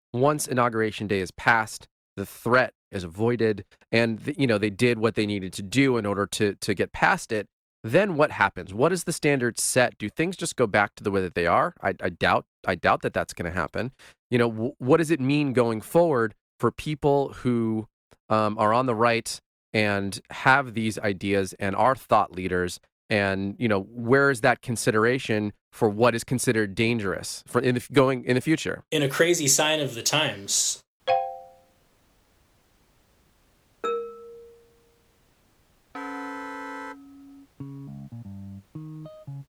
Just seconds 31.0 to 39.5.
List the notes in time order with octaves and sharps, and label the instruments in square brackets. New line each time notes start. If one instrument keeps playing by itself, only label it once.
[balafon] C5 F5 G5
[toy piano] A#4 E6
[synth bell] C#4 [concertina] A4 B4 C5
[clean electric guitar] C#3
C#2
A#2
G2
D#3
D#5
C#3